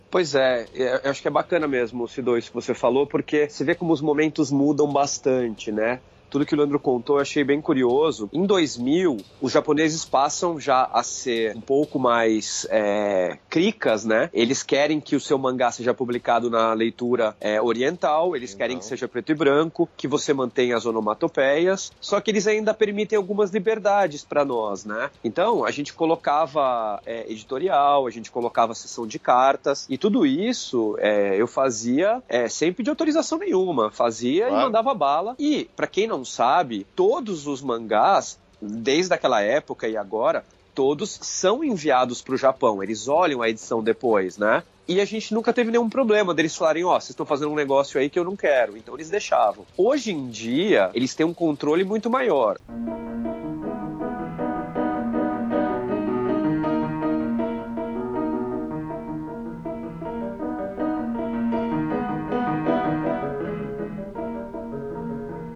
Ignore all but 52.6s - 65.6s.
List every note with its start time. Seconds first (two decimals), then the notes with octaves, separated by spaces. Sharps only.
52.69 A#2
52.87 A#3 E4
53.06 A#2
53.25 A#3 E4
53.43 D#3
53.62 G#3 B3 E4
53.81 D#3
54.00 G#3 B3 E4
54.19 E3
54.38 G3 B3 D#4
54.56 E3
54.75 G3 B3 D#4
54.94 A#2
55.13 G3 B3 D#4
55.32 A#2
55.50 G3 B3 D#4
55.69 B2
55.88 G#3 D#4
56.07 B2
56.25 G#3 D#4
56.44 D#3
56.63 A#3 D#4
56.82 D#3
57.01 A#3 D#4
57.20 A#2
57.39 A#3 E4
57.57 A#2
57.77 A#3 E4
57.95 B2
58.13 A#3 D#4
58.33 B2
58.51 A#3 D#4
58.71 D#3
58.89 A#3 E4
59.07 D#3
59.27 A#3 E4
59.46 E3
59.65 A#3 E4
59.83 E3
60.01 A#3 E4
60.21 G3
60.39 B3 D#4
60.58 G3
60.78 B3 D#4
60.96 A#2
61.14 A#3 E4
61.33 A#2
61.52 A#3 E4
61.71 D#3
61.90 G#3 B3
62.09 D#3
62.28 G#3 B3
62.47 D#3
62.65 G3 B3 E4
62.84 D#3
63.03 G3 B3 E4
63.22 C#3
63.40 E3 G#3
63.59 C#3
63.78 E3 G#3
63.97 G3
64.15 A#3 E4
64.35 G3
64.53 A#3 E4
64.72 C#3
64.90 E3 A#3
65.09 C#3
65.29 E3 A#3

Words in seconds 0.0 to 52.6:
Pois é, eu acho que é bacana mesmo, C2, que você falou, porque você vê como os momentos mudam bastante, né? Tudo que o Leandro contou eu achei bem curioso. Em 2000, os japoneses passam já a ser um pouco mais é, cricas, né? Eles querem que o seu mangá seja publicado na leitura é, oriental, eles querem que seja preto e branco, que você mantenha as onomatopeias, só que eles ainda permitem algumas liberdades para nós, né? Então, a gente colocava é, editorial, a gente colocava sessão de cartas, e tudo isso é, eu fazia é, sem pedir autorização nenhuma, fazia claro. e mandava bala. E, para quem não não sabe, todos os mangás, desde aquela época e agora, todos são enviados para o Japão. Eles olham a edição depois, né? E a gente nunca teve nenhum problema deles falarem, ó, oh, vocês estão fazendo um negócio aí que eu não quero. Então eles deixavam. Hoje em dia, eles têm um controle muito maior.